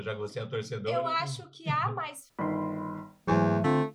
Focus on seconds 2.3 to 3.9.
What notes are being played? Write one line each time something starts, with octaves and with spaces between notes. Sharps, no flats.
G1 D#3 B5 C6
E2 G#2 E3 F#3 A3 C5 G#5
D3 A3 C4 F4